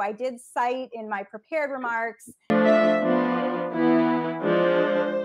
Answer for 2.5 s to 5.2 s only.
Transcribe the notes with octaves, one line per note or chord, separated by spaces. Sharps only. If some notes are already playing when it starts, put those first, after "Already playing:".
Already playing: F3 A3 D4
E5
F3 B3 D4
E3 B3 E4
F3 G#3 D4 C5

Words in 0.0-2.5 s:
I did cite in my prepared remarks